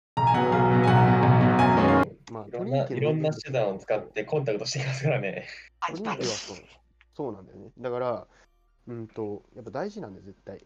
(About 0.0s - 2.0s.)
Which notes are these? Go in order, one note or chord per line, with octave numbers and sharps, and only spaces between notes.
B1 A#5
G#5
B2 F#3 B3 F#5
B1 F5
B2 F#3 B3
G#5
B1 F#5
B2 F#3 B3
B1
B2 F#3 B3
F#2 G#5
D#3 G#3 C#4
F5